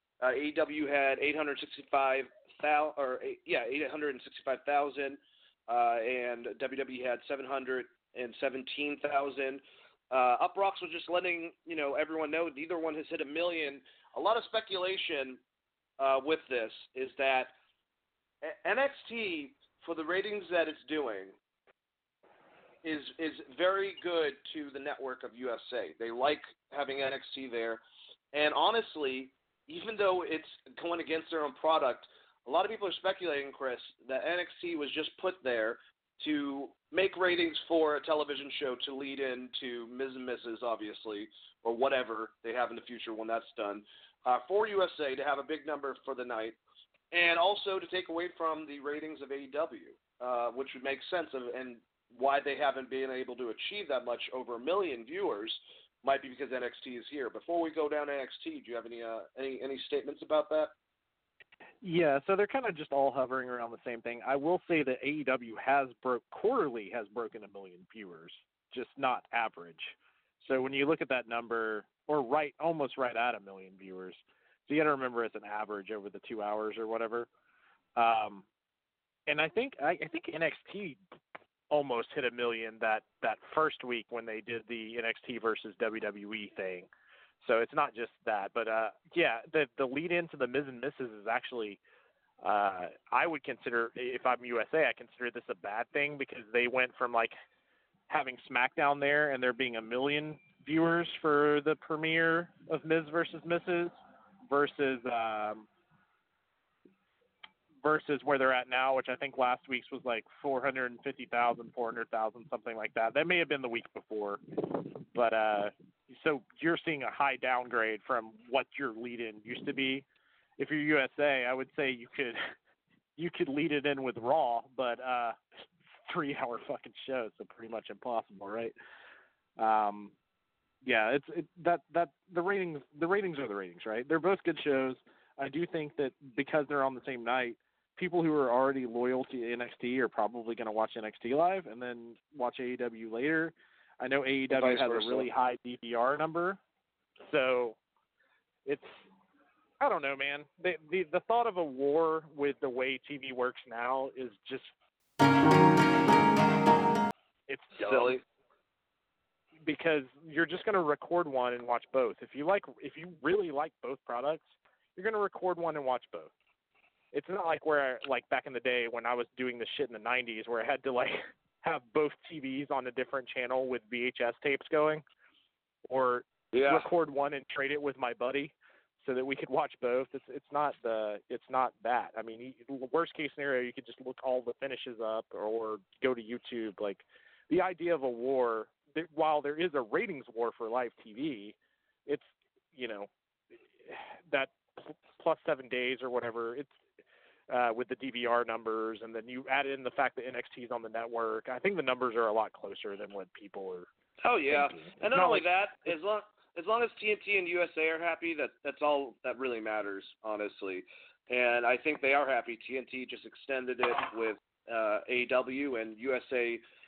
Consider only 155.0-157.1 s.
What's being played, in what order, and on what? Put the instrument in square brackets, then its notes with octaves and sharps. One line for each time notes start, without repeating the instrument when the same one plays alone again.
[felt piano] C#3 [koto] A#3 C#4 A#4
[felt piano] D#3
[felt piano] F#3 [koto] A#3 C#4 A#4
[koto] A#3 C#4 A#4
[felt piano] G#3 [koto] A#3 C#4 A#4
[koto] D#3 F#3 A#3
[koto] D#3 F#3 A#3 [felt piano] G#3
[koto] A#3